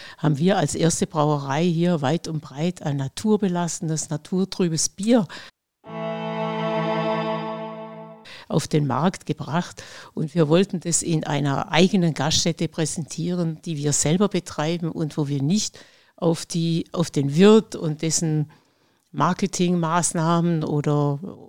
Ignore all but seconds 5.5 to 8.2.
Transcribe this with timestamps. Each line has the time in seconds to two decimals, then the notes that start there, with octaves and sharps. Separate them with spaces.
5.87 E3 A3